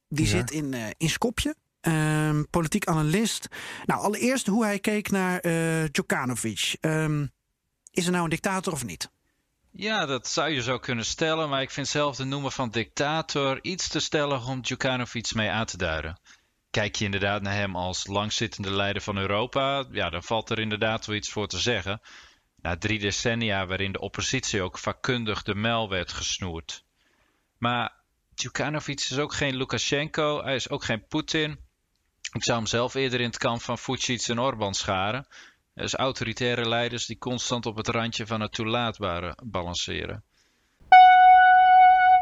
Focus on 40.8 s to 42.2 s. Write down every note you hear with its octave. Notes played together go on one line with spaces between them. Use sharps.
F#5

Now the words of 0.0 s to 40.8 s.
Die ja. zit in, uh, in Skopje. Uh, politiek analist. Nou, allereerst hoe hij keek naar uh, Djokanovic. Um, is er nou een dictator of niet? Ja, dat zou je zo kunnen stellen. Maar ik vind zelf de noemer van dictator iets te stellig om Djokanovic mee aan te duiden. Kijk je inderdaad naar hem als langzittende leider van Europa, ja, dan valt er inderdaad wel iets voor te zeggen. Na drie decennia waarin de oppositie ook vakkundig de mel werd gesnoerd. Maar Djukanovic is ook geen Lukashenko, hij is ook geen Poetin. Ik zou hem zelf eerder in het kamp van Vucic en Orbán scharen. Is autoritaire leiders die constant op het randje van het toelaatbare balanceren.